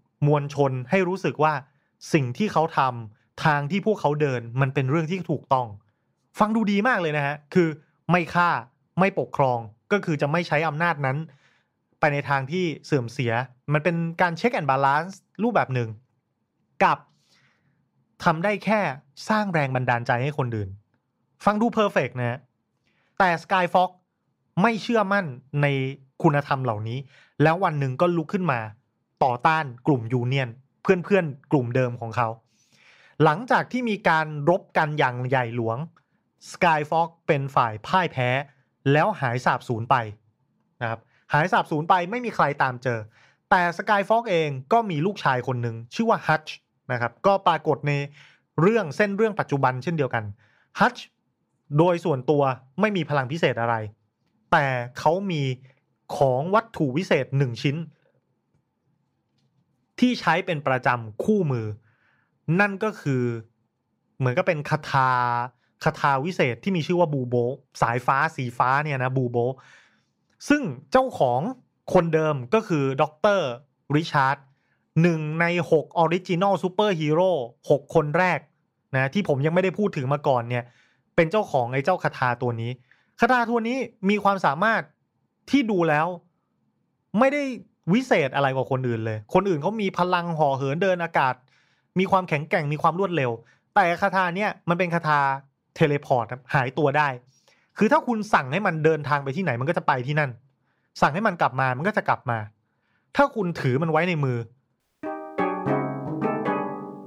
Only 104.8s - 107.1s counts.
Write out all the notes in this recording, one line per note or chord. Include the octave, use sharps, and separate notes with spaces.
D#4 G4
F#3 D4 G4 G#4 C#5
C#3 G#3 C4 D#4 E4 F#4
D3 D#3
G#3 A3 B3 D#4 G4 A4
G3 D4 G#4 B4 C#5